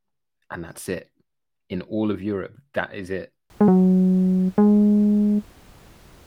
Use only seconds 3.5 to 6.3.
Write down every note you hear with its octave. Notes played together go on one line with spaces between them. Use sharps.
G#3
F#3
G#3